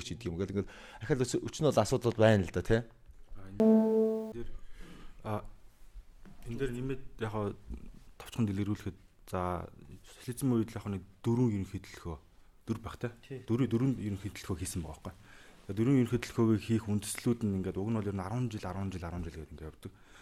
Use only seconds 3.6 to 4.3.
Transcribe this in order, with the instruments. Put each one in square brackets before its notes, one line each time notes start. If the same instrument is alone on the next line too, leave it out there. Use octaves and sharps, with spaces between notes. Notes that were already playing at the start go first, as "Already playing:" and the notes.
Already playing: [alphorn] A3